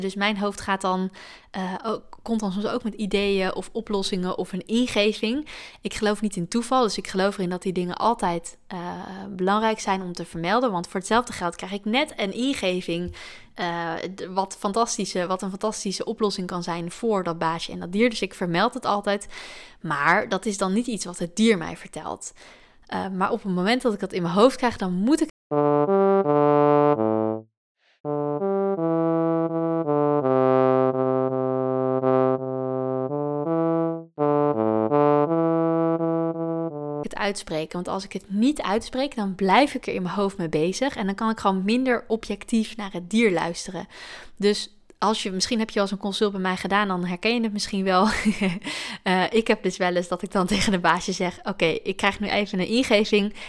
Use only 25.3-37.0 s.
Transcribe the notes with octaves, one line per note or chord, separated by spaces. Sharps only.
D3
G3
D3
A2
D3
G3
E3
E3
D3
C3
C3
C3
C3
C3
D3
E3
D3
A2
D3
E3
E3
E3
D3